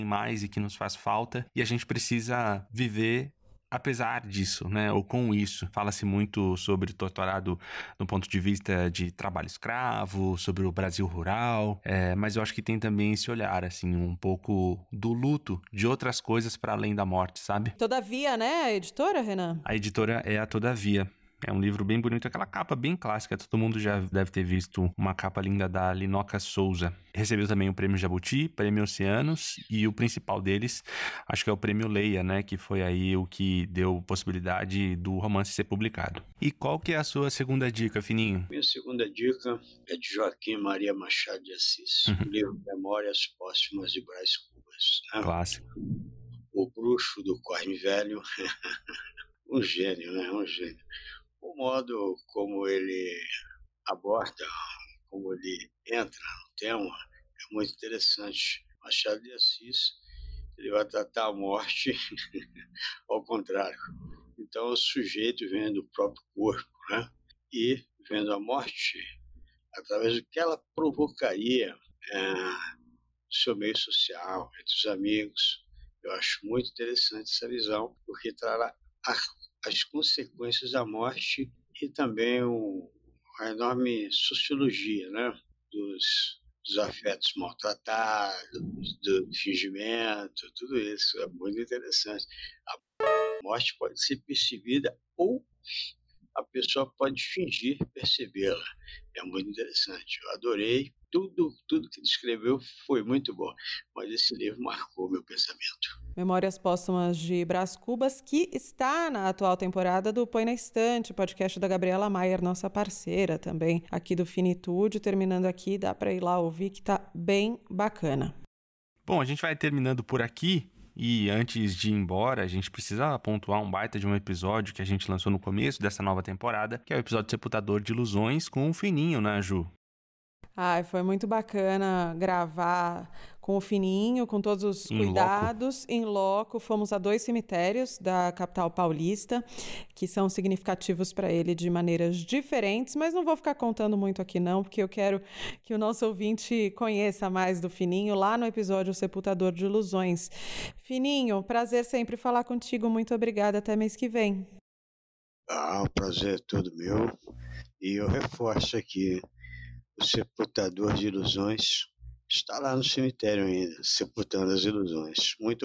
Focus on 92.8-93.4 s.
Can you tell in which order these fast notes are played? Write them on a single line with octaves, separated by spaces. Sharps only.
A4 C#5 D#5